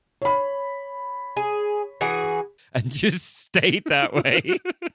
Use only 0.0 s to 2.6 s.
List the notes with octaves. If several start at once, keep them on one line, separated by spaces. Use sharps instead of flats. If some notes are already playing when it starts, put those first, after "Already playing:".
C#5 B5
G#4
E3 F#4 G#4